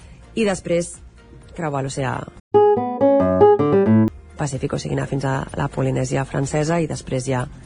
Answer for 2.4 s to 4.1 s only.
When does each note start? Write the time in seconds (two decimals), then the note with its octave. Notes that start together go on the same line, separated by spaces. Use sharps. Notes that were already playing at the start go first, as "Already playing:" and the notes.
2.54 G#4
2.77 B3
3.01 C#4
3.20 F#2
3.41 G#4
3.59 D3
3.72 G3
3.86 A2